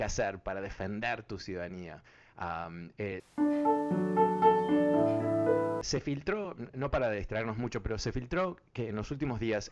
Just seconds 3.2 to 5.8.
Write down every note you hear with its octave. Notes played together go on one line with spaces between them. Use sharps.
D4
A4
F#3
A4
A4
D4
A2
E4
B4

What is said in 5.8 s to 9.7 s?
se filtró, no para distraernos mucho, pero se filtró que en los últimos días